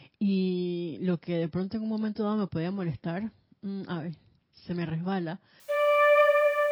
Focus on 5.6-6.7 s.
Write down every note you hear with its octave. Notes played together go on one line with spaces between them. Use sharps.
D5
D5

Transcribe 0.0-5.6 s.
Y lo que de pronto en un momento dado me podía molestar, mm, a ver, se me resbala.